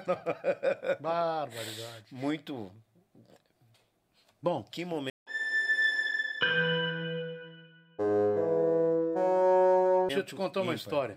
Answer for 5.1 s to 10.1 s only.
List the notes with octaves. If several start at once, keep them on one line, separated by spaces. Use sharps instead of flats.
A6
E3 B4 G6
G#2
E3
F#3